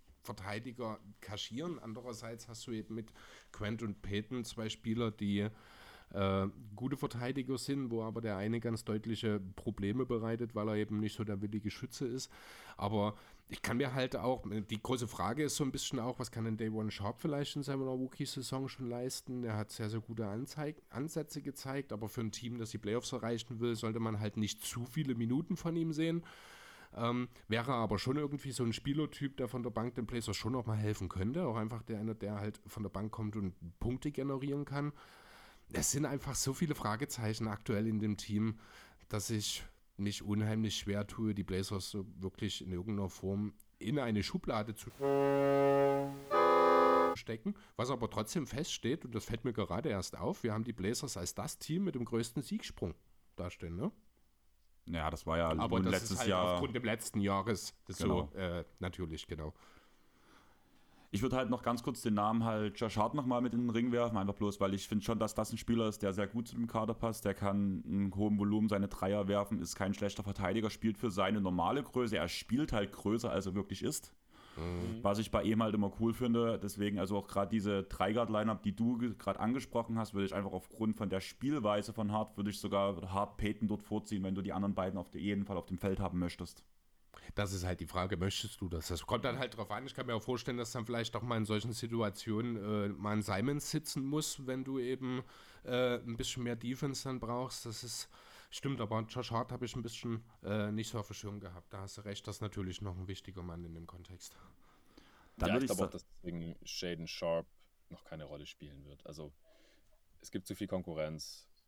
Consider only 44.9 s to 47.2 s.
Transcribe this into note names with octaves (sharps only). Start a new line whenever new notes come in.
C#3
F2 C4 G#4 B4 D5